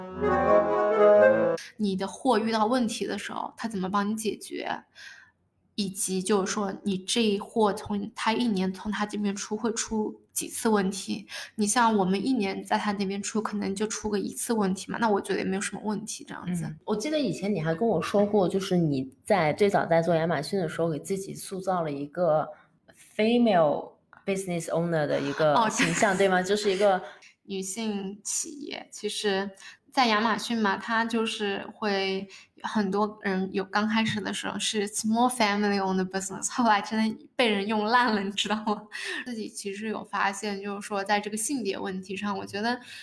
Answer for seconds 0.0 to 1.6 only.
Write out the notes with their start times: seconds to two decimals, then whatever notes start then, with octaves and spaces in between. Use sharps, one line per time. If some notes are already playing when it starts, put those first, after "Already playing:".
Already playing: F#3
0.10 E2
0.22 G#4
0.27 C4 F#4
0.45 G#3 F#4
0.50 E4
0.62 G#3
0.69 E4
0.74 F#4
0.79 E3
0.90 A4
0.96 G#3 G#4
1.14 A2
1.20 C5
1.32 E3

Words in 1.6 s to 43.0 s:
你的货遇到问题的时候，他怎么帮你解决？以及就是说，你这货从他一年从他这边出会出几次问题？你像我们一年在他那边出，可能就出个一次问题嘛？那我觉得也没有什么问题，这样子。我记得以前你还跟我说过，就是你在最早在做亚马逊的时候，给自己塑造了一个 female business owner 的一个形象，对吗？就是一个女性企业。其实。在亚马逊嘛，它就是会 很多人有刚开始的时候是 small family owned business，后来真的被人用烂了，你知道吗？自己其实有发现，就是说在这个性别问题上，我觉得